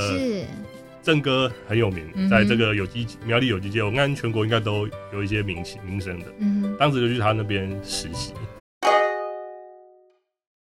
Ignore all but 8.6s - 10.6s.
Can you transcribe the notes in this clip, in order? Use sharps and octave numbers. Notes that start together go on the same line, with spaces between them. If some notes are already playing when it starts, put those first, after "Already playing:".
F#4 G#4 D#5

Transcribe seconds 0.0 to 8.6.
是。郑哥很有名，在这个有机苗栗有机界，我看全国应该都有一些名气名声的。嗯。当时就去他那边实习，